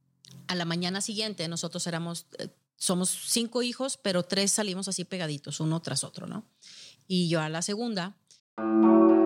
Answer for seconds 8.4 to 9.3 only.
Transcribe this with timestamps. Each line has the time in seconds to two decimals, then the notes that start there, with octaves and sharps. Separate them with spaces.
8.58 A2
8.82 F#3 A3
9.09 A2